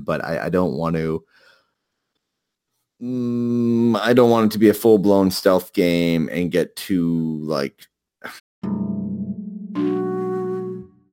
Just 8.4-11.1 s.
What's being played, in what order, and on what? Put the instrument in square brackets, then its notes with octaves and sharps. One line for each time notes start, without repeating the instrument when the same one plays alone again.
[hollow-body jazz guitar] C2 G2 [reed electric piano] F#3 G#3 A3
[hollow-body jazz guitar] B1 [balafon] D4 [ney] F#4